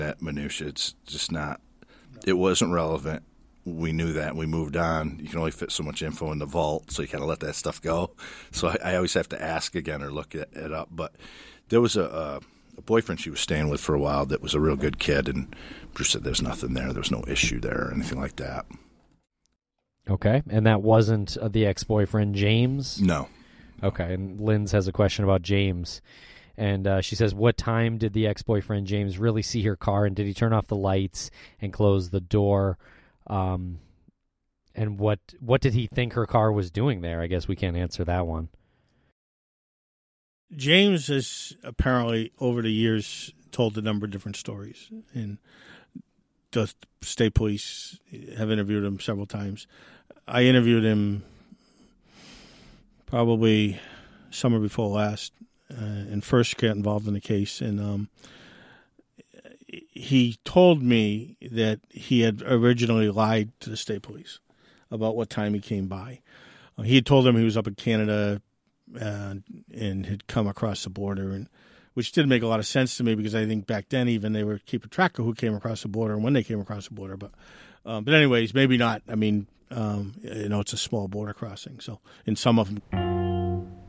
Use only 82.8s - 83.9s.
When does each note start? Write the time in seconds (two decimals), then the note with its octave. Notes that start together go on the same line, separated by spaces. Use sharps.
82.93 F#2 F4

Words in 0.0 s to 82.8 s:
that minutia. It's just not. It wasn't relevant. We knew that. We moved on. You can only fit so much info in the vault, so you kind of let that stuff go. So I, I always have to ask again or look it, it up. But there was a, a, a boyfriend she was staying with for a while that was a real good kid, and Bruce said there's nothing there. There was no issue there or anything like that. Okay, and that wasn't uh, the ex-boyfriend James. No. Okay, and Lynn's has a question about James, and uh, she says, "What time did the ex-boyfriend James really see her car, and did he turn off the lights and close the door? Um, and what what did he think her car was doing there? I guess we can't answer that one. James has apparently over the years told a number of different stories, and the state police have interviewed him several times. I interviewed him probably summer before last, uh, and first got involved in the case, and um, he told me that he had originally lied to the state police about what time he came by. Uh, he had told them he was up in Canada uh, and had come across the border, and which didn't make a lot of sense to me because I think back then even they were keeping track of who came across the border and when they came across the border. But um, but anyways, maybe not. I mean, um, you know, it's a small border crossing, so and some of them